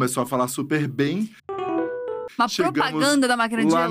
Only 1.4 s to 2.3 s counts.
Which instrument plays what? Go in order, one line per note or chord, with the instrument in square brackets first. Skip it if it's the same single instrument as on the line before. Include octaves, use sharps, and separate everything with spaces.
[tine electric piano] G4
F#4
E4
B4
A4